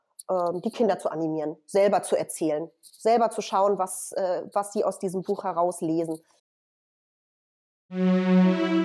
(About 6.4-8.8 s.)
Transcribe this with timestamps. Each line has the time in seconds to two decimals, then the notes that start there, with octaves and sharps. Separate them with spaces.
7.89 F#3
8.40 E4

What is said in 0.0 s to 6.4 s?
ähm, die Kinder zu animieren, selber zu erzählen, selber zu schauen, was, äh, was sie aus diesem Buch herauslesen.